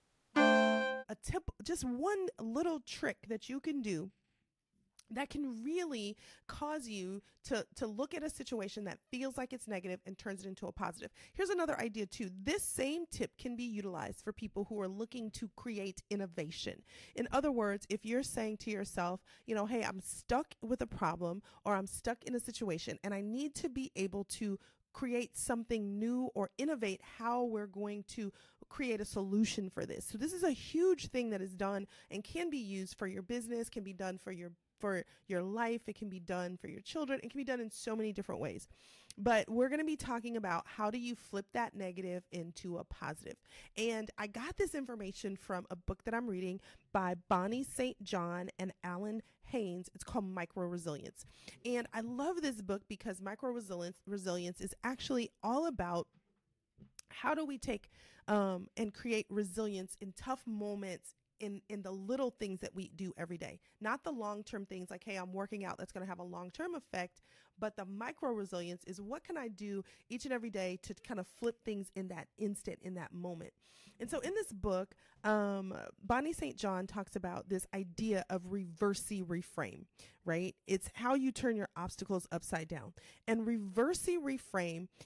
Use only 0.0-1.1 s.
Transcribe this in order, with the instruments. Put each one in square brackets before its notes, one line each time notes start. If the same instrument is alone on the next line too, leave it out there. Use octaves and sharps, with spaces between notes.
[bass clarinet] A3 [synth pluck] D4 [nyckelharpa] C5 G5